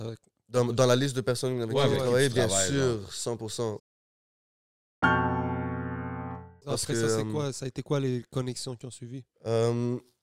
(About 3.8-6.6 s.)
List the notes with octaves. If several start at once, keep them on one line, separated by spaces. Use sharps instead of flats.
F2 B2 A5 C#6 F6 G6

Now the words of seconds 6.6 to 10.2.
Parce Après que, ça, c'est euh, quoi Ça a été quoi les connexions qui ont suivi? Euh,